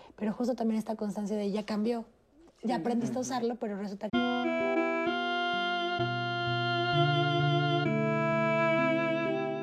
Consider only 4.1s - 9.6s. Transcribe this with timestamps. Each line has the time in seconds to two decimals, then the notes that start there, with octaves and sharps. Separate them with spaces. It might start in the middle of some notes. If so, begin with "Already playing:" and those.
4.13 B3 F4
4.44 E4
4.60 G4
4.76 E4
5.07 B3 F4
5.53 G3
5.99 B2 F4
6.46 B2
6.93 D3
7.39 D3
7.85 A3 E4
8.32 A3
8.78 C4
9.25 G4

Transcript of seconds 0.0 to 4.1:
pero justo también esta constancia de ya cambió. Ya aprendiste a usarlo, pero resulta